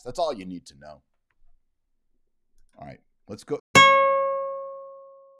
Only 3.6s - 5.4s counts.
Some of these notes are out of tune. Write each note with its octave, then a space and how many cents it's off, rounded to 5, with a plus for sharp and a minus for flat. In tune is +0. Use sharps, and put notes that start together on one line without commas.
C#5 -25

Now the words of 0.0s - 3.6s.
That's all you need to know. All right, let's go.